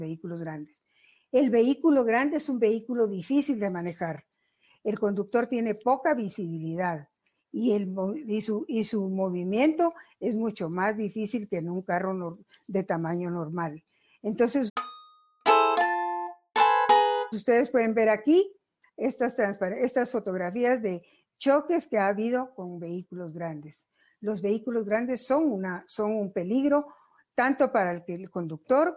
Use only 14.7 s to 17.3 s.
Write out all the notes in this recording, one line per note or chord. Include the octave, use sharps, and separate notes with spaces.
D#6
E4 G#4 A4 C5
F4 A5
A4 B4 C5 G#5
G#4 B4 A#5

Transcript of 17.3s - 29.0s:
ustedes pueden ver aquí estas, fotografías de choques que ha habido con vehículos grandes. Los vehículos grandes son un peligro tanto para el, conductor